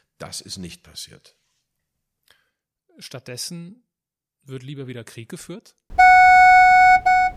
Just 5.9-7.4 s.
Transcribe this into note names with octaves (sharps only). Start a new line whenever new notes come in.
F#5
F#5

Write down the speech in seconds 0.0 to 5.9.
Das ist nicht passiert. Stattdessen wird lieber wieder Krieg geführt?